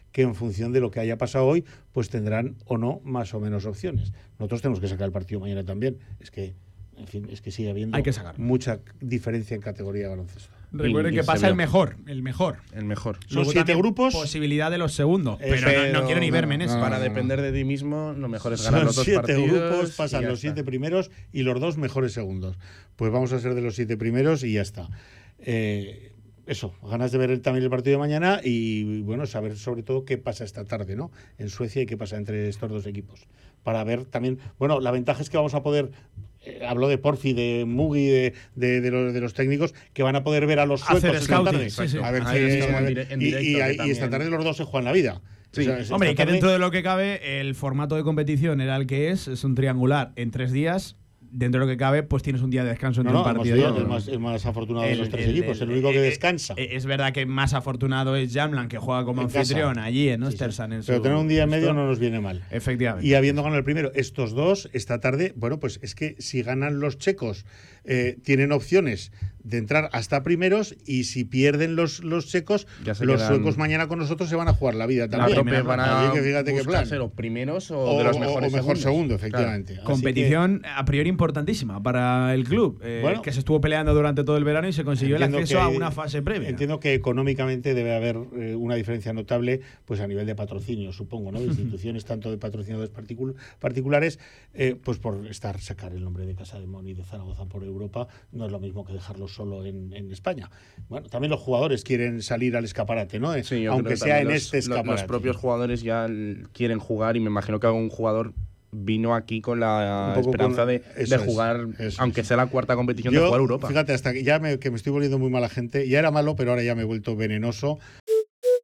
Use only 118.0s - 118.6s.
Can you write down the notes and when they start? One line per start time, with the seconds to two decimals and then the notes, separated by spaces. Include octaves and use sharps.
118.09 A4
118.44 B4